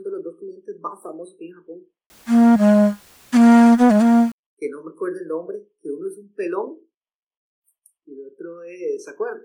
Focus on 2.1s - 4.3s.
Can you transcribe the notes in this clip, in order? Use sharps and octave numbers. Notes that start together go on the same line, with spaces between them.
A#3
G#3
B3
A#3
B3
G#3
A#3